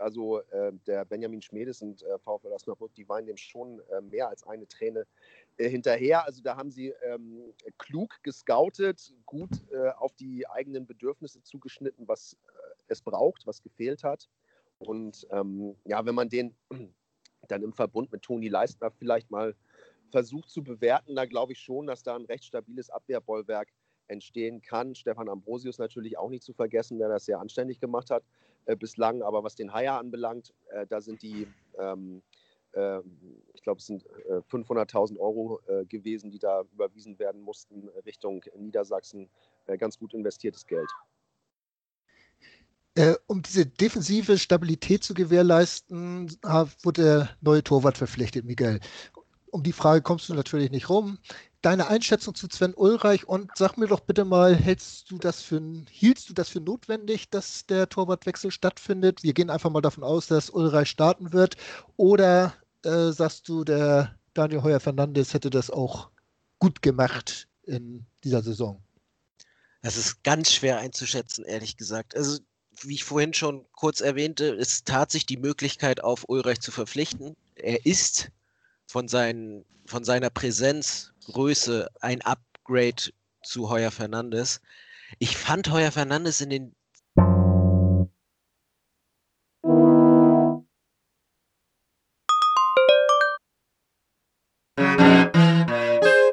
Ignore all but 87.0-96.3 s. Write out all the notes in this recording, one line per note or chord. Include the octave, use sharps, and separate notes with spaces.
F#2 F3
D#3 B3 E4
D#6
D#6
C6
C5
D5
D6
G6
C#3 F#3
F2 G#2 B2
E3
A#2
G#4 C5